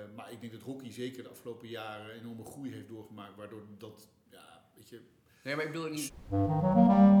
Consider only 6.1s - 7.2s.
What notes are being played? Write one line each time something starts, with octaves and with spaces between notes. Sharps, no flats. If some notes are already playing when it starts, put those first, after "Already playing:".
G2
D#3
F#3
A#3
G3